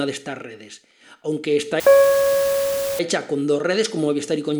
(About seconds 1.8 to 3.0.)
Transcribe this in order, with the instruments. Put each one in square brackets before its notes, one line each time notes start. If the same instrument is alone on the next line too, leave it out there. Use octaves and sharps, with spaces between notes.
[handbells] C#5